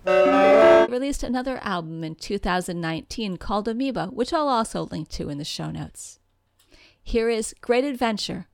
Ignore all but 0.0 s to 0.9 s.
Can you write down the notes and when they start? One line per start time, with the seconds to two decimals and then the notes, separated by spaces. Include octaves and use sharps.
0.07 F#3 D5
0.23 F#3 C#4
0.31 G3
0.44 A4
0.52 G#3
0.56 A3
0.62 F4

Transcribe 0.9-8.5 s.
released another album in 2019 called Amoeba, which I'll also link to in the show notes. Here is Great Adventure